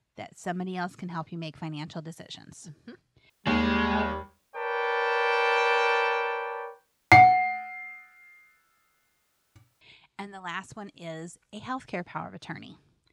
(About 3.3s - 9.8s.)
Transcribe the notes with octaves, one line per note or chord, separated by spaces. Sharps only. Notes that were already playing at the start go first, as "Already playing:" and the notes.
D#2 G3 G#3
A#4 B4 C#5 D5 G5 A5
F#5 C7